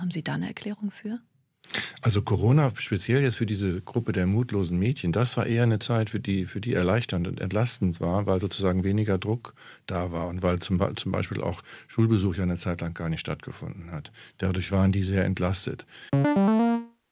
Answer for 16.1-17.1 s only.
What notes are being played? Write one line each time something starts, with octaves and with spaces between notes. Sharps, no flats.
C#3
D4
G3
A3
A#3